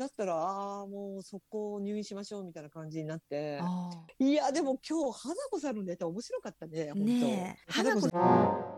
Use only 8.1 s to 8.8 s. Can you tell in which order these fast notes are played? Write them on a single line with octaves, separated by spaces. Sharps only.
F3 F#3 B2 G#3 G2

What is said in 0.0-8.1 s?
だったらああもう速攻入院しましょうみたいな感じになって。あいやでも今日花子さんのネタ面白かったね本当。ねえ花子さん。